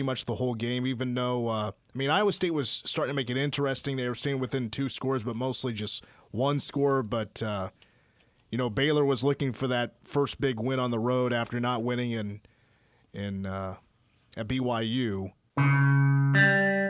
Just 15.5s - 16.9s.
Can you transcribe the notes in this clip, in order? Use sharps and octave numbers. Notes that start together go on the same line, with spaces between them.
C#3
G3